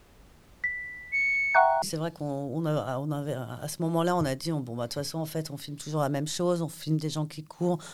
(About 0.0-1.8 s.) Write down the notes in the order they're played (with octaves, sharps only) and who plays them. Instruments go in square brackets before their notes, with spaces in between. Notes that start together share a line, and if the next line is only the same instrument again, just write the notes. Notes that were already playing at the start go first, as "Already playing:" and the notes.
[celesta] B6
[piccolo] C#7
[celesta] E5 G5 A#5 [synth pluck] F#5 C#6 F#6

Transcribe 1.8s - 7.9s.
C'est vrai qu'on on on avait, à ce moment-là, on a dit, bon, bah, de toute façon, en fait, on filme toujours la même chose. On filme des gens qui courent,